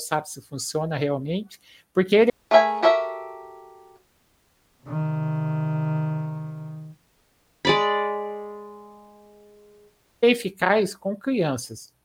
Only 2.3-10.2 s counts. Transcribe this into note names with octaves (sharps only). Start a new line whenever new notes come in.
A3 G#4 A#4 E5 G#5
F#4 G4 A4 A#4 E5
C3 D#3
G#3 D5 B5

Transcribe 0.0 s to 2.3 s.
sabe se funciona realmente, porque ele